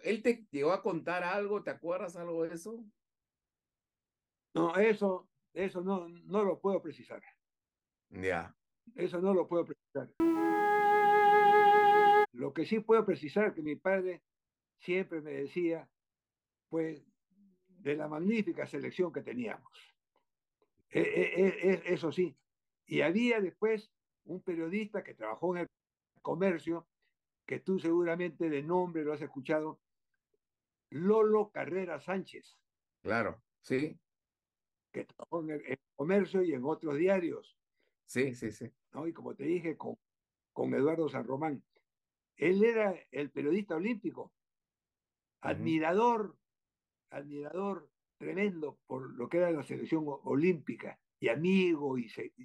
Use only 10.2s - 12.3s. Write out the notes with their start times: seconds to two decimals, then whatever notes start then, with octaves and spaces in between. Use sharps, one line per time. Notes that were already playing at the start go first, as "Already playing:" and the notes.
Already playing: E4
10.40 G#4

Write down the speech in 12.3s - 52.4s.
Lo que sí puedo precisar que mi padre siempre me decía, pues, de la magnífica selección que teníamos. E, e, e, eso sí. Y había después un periodista que trabajó en el comercio, que tú seguramente de nombre lo has escuchado, Lolo Carrera Sánchez. Claro, sí. Que trabajó en el, comercio y en otros diarios. Sí, sí, sí. ¿no? Y como te dije, con, con Eduardo San Román. Él era el periodista olímpico, admirador, admirador tremendo por lo que era la selección olímpica y amigo y,